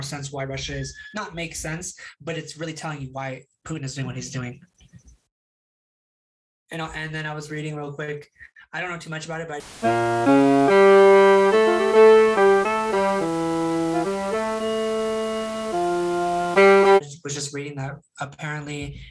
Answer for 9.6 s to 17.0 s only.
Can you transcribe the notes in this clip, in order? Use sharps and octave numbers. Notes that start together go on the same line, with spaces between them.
A#2 A#3
C#3 C#4
G3 G4
A3 A4
F4
G4
A3 A4
G3 G4
A3 A4
G3 G4
E3 E4
F4
G3 G4
A3 A4
A3 A4
F3 F4
G3 G4
G3 G4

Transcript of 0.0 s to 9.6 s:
sense why russia is not make sense but it's really telling you why putin is doing what he's doing. And, and then i was reading real quick. I don't know too much about it but i